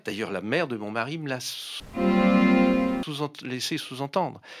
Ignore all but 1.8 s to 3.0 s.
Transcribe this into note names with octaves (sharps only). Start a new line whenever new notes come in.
F#3 G3 A#3 C4 F4